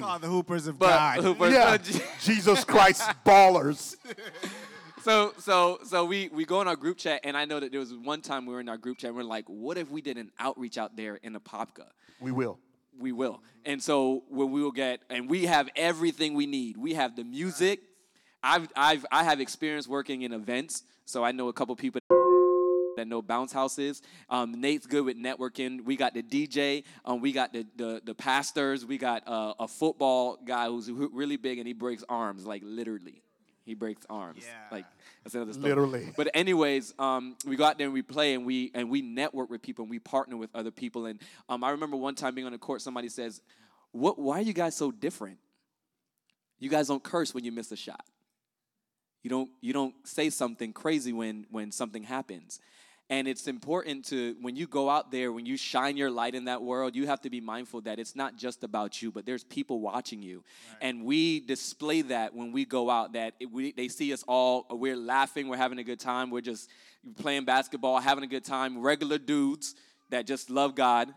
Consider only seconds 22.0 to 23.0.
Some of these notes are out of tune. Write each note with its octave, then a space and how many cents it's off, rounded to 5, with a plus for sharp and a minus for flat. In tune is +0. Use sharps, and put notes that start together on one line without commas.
F#4 -45 C5 +0 C6 +30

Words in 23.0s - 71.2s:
that know bounce houses. Um, Nate's good with networking. We got the DJ. Um, we got the, the, the pastors. We got uh, a football guy who's really big and he breaks arms, like literally. He breaks arms. Yeah. Like that's another story. Literally. But anyways, um, we go out there and we play and we and we network with people and we partner with other people. And um, I remember one time being on the court, somebody says, "What? Why are you guys so different? You guys don't curse when you miss a shot. You don't you don't say something crazy when when something happens." And it's important to when you go out there, when you shine your light in that world, you have to be mindful that it's not just about you, but there's people watching you. And we display that when we go out, that it, we, they see us all, we're laughing, we're having a good time, we're just playing basketball, having a good time, regular dudes that just love God